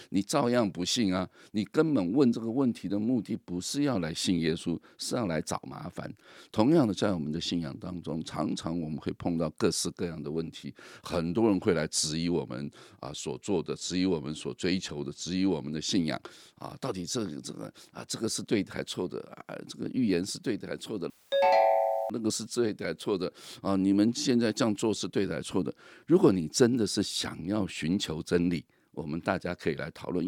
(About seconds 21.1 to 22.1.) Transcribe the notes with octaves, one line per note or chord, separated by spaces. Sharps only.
C#5
F#5 A5
E5 G5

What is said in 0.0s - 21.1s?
你照样不信啊！你根本问这个问题的目的不是要来信耶稣，是要来找麻烦。同样的，在我们的信仰当中，常常我们会碰到各式各样的问题，很多人会来质疑我们啊所做的，质疑我们所追求。”的质疑我们的信仰啊，到底这个这个啊，这个是对的还错的啊？这个预言是对的还错的？